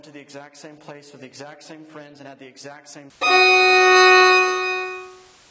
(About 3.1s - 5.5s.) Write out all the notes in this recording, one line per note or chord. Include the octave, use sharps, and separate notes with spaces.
F#4 D#6